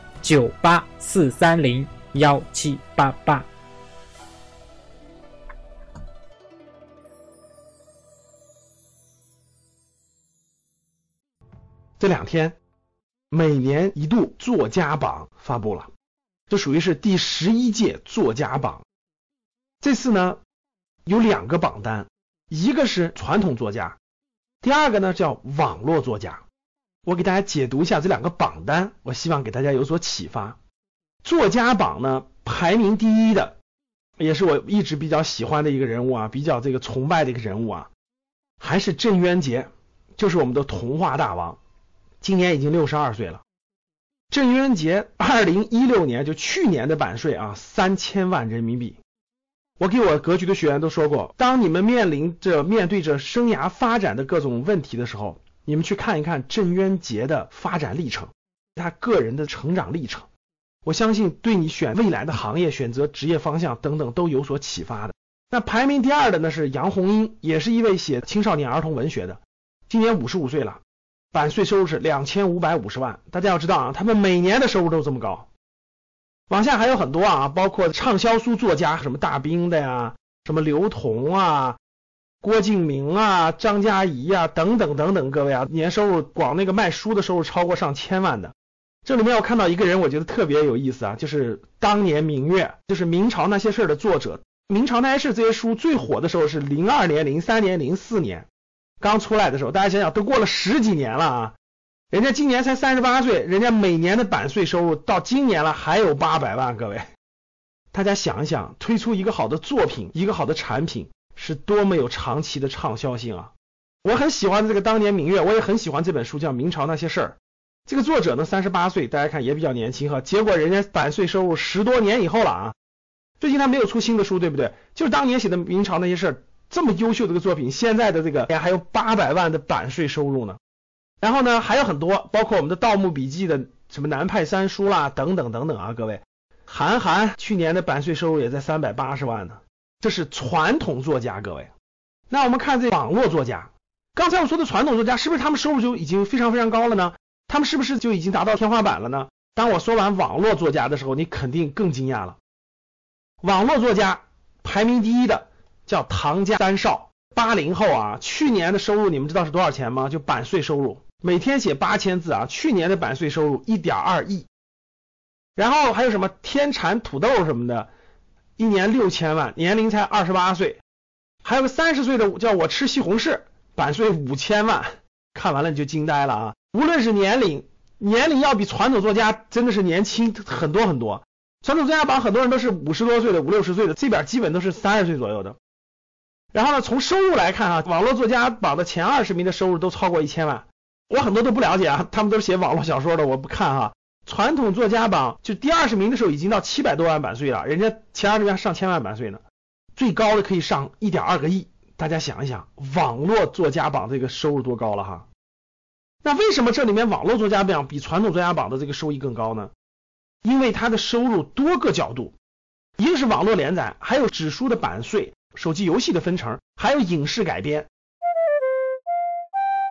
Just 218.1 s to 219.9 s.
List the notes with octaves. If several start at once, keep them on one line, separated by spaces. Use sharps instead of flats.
F5
E5
D5
C5
F5
G5